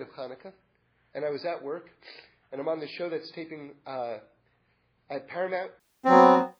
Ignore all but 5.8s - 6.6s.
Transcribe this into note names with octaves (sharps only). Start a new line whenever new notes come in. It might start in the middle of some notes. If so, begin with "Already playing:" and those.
F#3 B3 C4